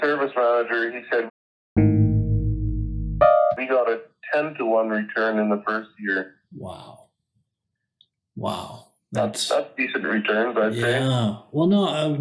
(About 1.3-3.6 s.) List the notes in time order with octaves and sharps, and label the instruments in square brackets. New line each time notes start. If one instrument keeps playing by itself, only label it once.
[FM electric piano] G#1 A2 D#3
[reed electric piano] D5 D#5 F5